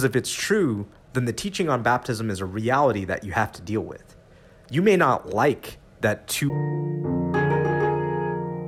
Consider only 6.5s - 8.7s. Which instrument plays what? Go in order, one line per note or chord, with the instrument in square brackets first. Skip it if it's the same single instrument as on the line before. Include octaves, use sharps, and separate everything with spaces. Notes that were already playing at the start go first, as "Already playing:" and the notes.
Already playing: [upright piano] D3 F3 [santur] A#4
[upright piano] F3
F2
[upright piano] D3 [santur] G#4
[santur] A#4
[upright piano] F3 [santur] G#4
[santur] G#4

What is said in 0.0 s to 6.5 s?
if it's true, then the teaching on baptism is a reality that you have to deal with. You may not like that 2